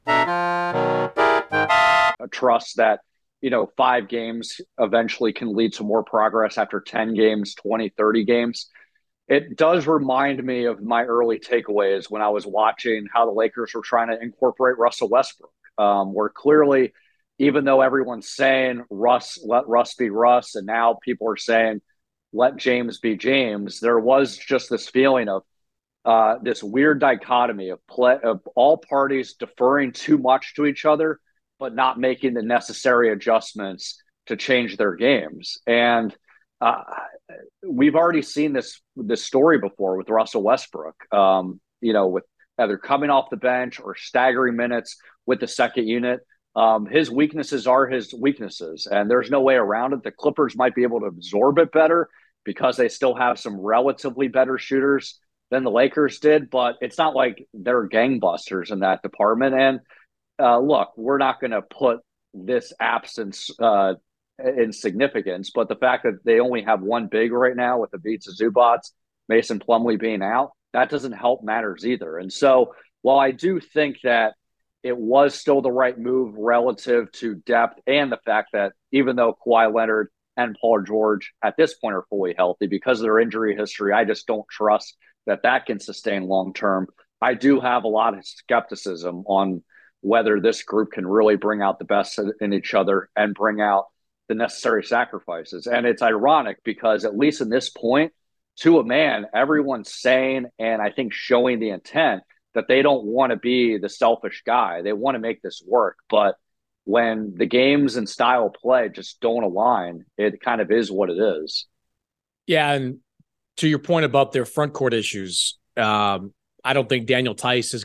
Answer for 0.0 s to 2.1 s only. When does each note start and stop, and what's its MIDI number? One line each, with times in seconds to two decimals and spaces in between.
0.08 0.23 47
0.08 0.23 62
0.08 0.23 69
0.08 0.23 76
0.08 0.23 82
0.26 0.71 53
0.26 0.71 65
0.72 1.05 47
0.72 1.05 51
0.72 1.05 54
1.17 1.38 64
1.17 1.38 67
1.17 1.38 68
1.17 1.38 70
1.17 1.38 74
1.52 1.64 44
1.52 1.64 51
1.52 1.64 56
1.52 1.64 79
1.69 2.09 76
1.69 2.09 77
1.69 2.09 81
1.69 2.09 84
1.69 2.09 87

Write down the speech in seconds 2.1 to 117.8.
trust that, you know, five games eventually can lead to more progress after 10 games, 20, 30 games– it does remind me of my early takeaways when I was watching how the Lakers were trying to incorporate Russell Westbrook. Um, where clearly, even though everyone's saying Russ, let Russ be Russ, and now people are saying let James be James, there was just this feeling of uh, this weird dichotomy of play of all parties deferring too much to each other, but not making the necessary adjustments to change their games. And uh, we've already seen this this story before with Russell Westbrook. Um, you know, with either coming off the bench or staggering minutes with the second unit. Um, his weaknesses are his weaknesses, and there's no way around it. The Clippers might be able to absorb it better because they still have some relatively better shooters than the Lakers did, but it's not like they're gangbusters in that department. And uh, look, we're not going to put this absence uh, in significance, but the fact that they only have one big right now with the Ivica Zubac, Mason Plumlee being out, that doesn't help matters either. And so while I do think that it was still the right move relative to depth and the fact that even though Kawhi Leonard and Paul George at this point are fully healthy because of their injury history, I just don't trust that that can sustain long term. I do have a lot of skepticism on whether this group can really bring out the best in each other and bring out the necessary sacrifices. And it's ironic because, at least in this point, to a man, everyone's saying and I think showing the intent that they don't want to be the selfish guy. They want to make this work. But when the games and style play just don't align, it kind of is what it is. Yeah. And to your point about their front court issues, um, I don't think Daniel Theis is